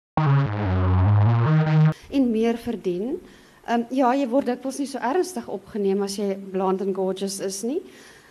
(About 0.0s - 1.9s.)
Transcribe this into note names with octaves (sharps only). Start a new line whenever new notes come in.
D#3
C#3
G#2
F#2
G#2
A#2
D#3
D#3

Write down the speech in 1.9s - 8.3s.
en meer verdien. Ehm um, ja, jy word dikwels nie so ernstig opgeneem as jy blond and gorgeous is nie.